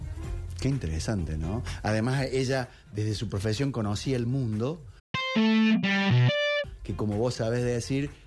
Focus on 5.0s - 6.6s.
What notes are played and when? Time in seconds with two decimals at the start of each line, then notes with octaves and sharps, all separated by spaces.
5.15 C5
5.36 A3
5.84 G3
6.11 B2
6.29 D5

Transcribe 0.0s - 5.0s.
Qué interesante, ¿no? Además, ella, desde su profesión, conocía el mundo,